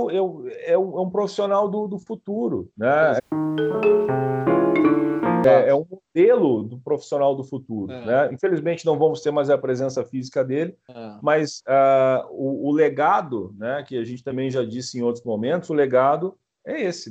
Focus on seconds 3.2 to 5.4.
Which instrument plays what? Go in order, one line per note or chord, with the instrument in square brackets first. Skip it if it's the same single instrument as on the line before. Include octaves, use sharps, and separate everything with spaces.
[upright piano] D#3
[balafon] A4
[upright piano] F#3 A3
[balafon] G#4
[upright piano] C3
E3 G#3 C#4 F4
[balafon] D#4
[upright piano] D3 [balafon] E4
[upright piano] F3 A#3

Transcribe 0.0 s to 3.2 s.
o, é, o, é, um profissional do, do futuro, né?